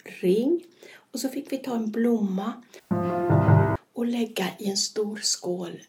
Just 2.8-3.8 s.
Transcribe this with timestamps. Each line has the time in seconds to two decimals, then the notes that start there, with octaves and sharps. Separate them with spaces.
2.91 F3
3.09 F4
3.30 C2
3.48 C2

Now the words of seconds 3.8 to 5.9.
och lägga i en stor skål